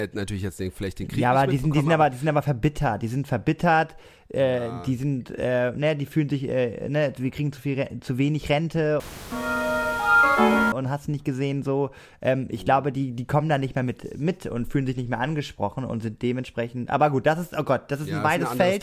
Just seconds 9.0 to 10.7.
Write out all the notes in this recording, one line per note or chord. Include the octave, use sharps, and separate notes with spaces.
B3 A#4 D#5
G#5 D#6 F6
D4 C#5 D5 C7
A3 F#4 A4 D5 D#5 F#5 G#5 B5
C#4 A#4